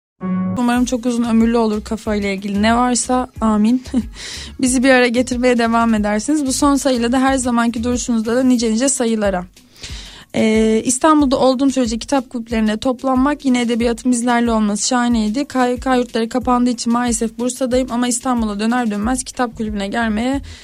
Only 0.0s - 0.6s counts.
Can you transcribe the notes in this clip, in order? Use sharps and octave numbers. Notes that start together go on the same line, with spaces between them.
A1 G#2 F#3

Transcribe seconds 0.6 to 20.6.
Umarım çok uzun ömürlü olur kafayla ilgili ne varsa amin. Bizi bir ara getirmeye devam edersiniz. Bu son sayıyla da her zamanki duruşunuzda da nice nice sayılara. Ee, İstanbul'da olduğum sürece kitap kulüplerinde toplanmak yine edebiyatın bizlerle olması şahaneydi. KYK yurtları kapandığı için maalesef Bursa'dayım ama İstanbul'a döner dönmez kitap kulübüne gelmeye